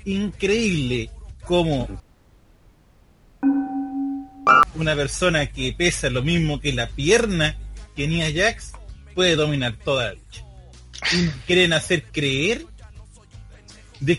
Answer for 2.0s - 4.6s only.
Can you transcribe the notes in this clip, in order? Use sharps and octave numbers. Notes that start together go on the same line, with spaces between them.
C#4
D6 E6 F6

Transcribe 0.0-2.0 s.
increíble cómo